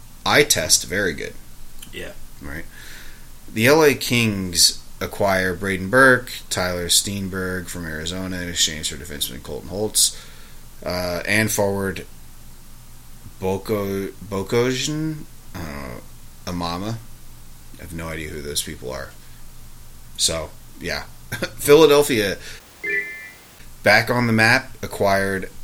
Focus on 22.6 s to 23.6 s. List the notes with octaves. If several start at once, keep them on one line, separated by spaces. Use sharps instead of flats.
A6 B6 C7 D7